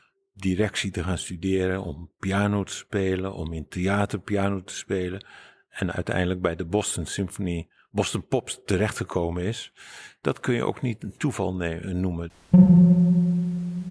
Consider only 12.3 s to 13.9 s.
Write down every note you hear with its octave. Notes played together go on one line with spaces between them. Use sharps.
F3 F#3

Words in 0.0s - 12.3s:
directie te gaan studeren, om piano te spelen, om in theater piano te spelen en uiteindelijk bij de Boston Symphony, Boston Pops terechtgekomen is. Dat kun je ook niet een toeval ne- noemen.